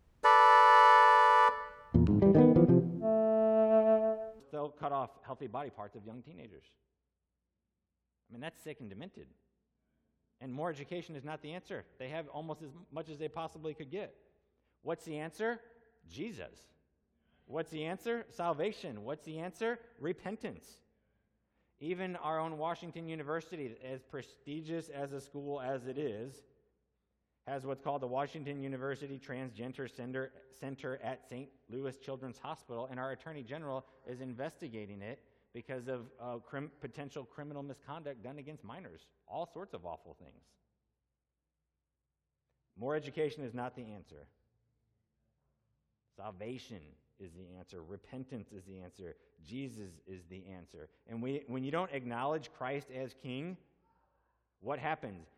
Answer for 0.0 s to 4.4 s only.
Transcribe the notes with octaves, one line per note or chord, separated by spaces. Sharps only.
A4 B4 D5
E2 A#2
D1 G#2
E3 G3
D#3 G3 B3
E3 F3 B3
C3 F3
A3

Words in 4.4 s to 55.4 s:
still cut off healthy body parts of young teenagers. I mean, that's sick and demented. And more education is not the answer. They have almost as much as they possibly could get. What's the answer? Jesus. What's the answer? Salvation. What's the answer? Repentance. Even our own Washington University, as prestigious as a school as it is, has what's called the Washington University Transgender Center, Center at St. Louis Children's Hospital, and our Attorney General is investigating it because of uh, crim- potential criminal misconduct done against minors. All sorts of awful things. More education is not the answer. Salvation is the answer. Repentance is the answer. Jesus is the answer. And we, when you don't acknowledge Christ as King, what happens?